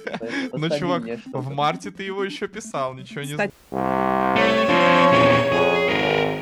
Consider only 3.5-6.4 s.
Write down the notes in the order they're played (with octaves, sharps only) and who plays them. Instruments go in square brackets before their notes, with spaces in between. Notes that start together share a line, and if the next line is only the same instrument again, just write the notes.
[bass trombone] C2
[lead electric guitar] A3 [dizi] C#5
[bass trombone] F3 [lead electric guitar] C4 D4
[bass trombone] E2 [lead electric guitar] A#2 C#4
[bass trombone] F2 [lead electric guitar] G#4
[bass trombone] G#1 [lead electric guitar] A#4 B4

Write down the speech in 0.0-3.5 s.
Ну, чувак, в марте ты его еще писал, ничего не знаю.